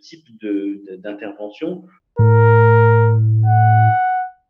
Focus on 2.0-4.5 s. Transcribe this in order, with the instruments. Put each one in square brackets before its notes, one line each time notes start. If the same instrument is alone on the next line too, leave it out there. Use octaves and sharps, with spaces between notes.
[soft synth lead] A2 [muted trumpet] A#4
[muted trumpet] F#5